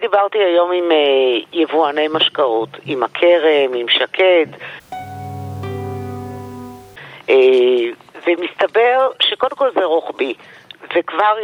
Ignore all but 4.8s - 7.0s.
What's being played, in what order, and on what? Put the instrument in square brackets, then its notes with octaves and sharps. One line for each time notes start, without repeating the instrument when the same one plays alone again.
[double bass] G2 C#3 [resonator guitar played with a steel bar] F#5
[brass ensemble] B3 [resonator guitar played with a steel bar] G4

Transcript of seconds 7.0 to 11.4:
אה, ומסתבר שקודם כל זה רוחבי. וכבר